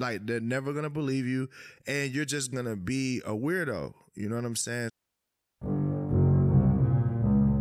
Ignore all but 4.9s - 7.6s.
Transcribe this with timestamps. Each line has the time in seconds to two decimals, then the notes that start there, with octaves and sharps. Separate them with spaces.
5.62 G1
6.11 F#1
6.49 C2
6.81 A#2
7.24 C#2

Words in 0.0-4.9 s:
Like they're never gonna believe you, and you're just gonna be a weirdo. You know what I'm saying?